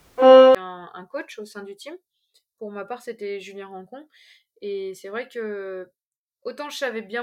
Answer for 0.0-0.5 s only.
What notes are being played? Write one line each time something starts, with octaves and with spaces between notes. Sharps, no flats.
C4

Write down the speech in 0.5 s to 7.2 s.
un, un coach au sein du team. Pour ma part, c'était Julien Rancon et c'est vrai que autant je savais bien